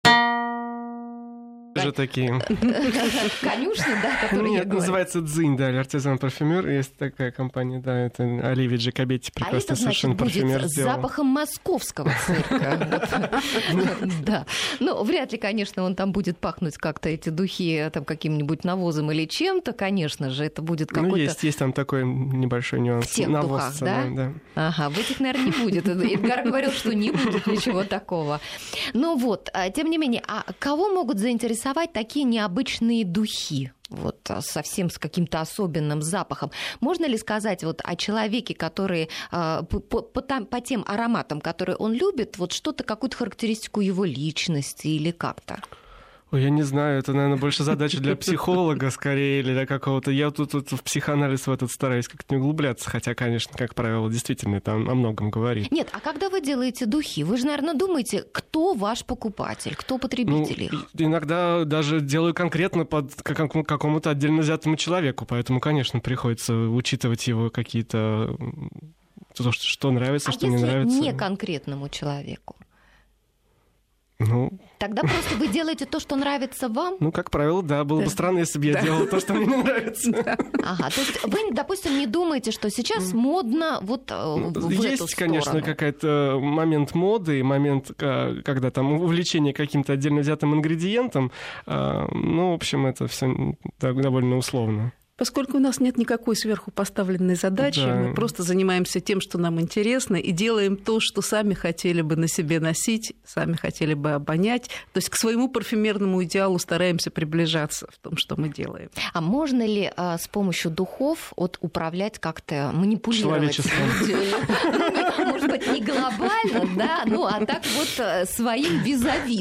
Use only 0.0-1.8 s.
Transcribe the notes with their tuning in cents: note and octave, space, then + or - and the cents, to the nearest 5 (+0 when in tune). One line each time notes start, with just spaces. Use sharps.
A#3 +30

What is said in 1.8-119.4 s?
уже такие. Конюшни, да, которые Нет, называется Дзинь, да, артизан парфюмер. Есть такая компания, да, это Оливия Джакобетти, а прекрасный а совершенно парфюмер с запахом московского цирка. Да. Ну, вряд ли, конечно, он там будет пахнуть как-то эти духи там каким-нибудь навозом или чем-то, конечно же, это будет ну, какой-то... Ну, есть, есть там такой небольшой нюанс. В тех духах, да? Ага, в этих, наверное, не будет. Эдгар говорил, что не будет ничего такого. Ну вот, а, тем не менее, а Кого могут заинтересовать такие необычные духи? вот а, совсем с каким-то особенным запахом. Можно ли сказать вот о человеке, который а, по, по, по тем ароматам, которые он любит, вот что-то, какую-то характеристику его личности или как-то? Ой, я не знаю, это, наверное, больше задача для психолога скорее или для какого-то... Я тут, тут в психоанализ в этот стараюсь как-то не углубляться, хотя, конечно, как правило, действительно там о многом говорит. Нет, а когда вы делаете духи, вы же, наверное, думаете, кто ваш покупатель, кто потребитель ну, их? Иногда даже делаю конкретно под какому-то отдельно взятому человеку, поэтому, конечно, приходится учитывать его какие-то... То, что нравится, а что не нравится. не конкретному человеку? Ну, Тогда просто вы делаете то, что нравится вам? Ну, как правило, да. Было бы странно, если бы я делал то, что мне не нравится. Ага, то есть вы, допустим, не думаете, что сейчас модно вот э, в Есть, конечно, какой-то момент моды, момент, э, когда там увлечение каким-то отдельно взятым ингредиентом. Э, ну, в общем, это все довольно условно. Поскольку у нас нет никакой сверху поставленной задачи, да. мы просто занимаемся тем, что нам интересно, и делаем то, что сами хотели бы на себе носить, сами хотели бы обонять. То есть к своему парфюмерному идеалу стараемся приближаться в том, что мы делаем. А можно ли а, с помощью духов вот, управлять как-то, манипулировать? Ну, может быть, не глобально, да, ну, а так вот э, своим визави.